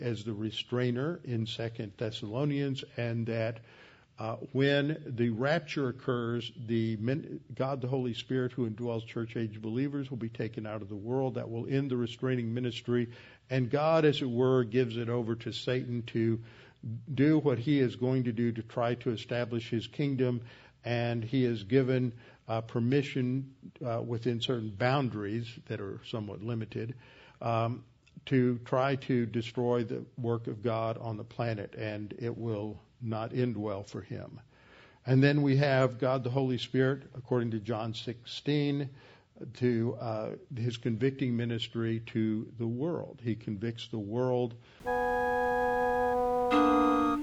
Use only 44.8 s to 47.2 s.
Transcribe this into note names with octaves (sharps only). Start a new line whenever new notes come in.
B3 G#5
A#3 D4 D#6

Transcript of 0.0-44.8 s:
as the restrainer in Second Thessalonians, and that uh, when the rapture occurs, the God, the Holy Spirit, who indwells church age believers, will be taken out of the world. That will end the restraining ministry, and God, as it were, gives it over to Satan to do what he is going to do to try to establish his kingdom. And he is given uh, permission uh, within certain boundaries that are somewhat limited um, to try to destroy the work of God on the planet, and it will not end well for him. And then we have God the Holy Spirit, according to John 16, to uh, his convicting ministry to the world. He convicts the world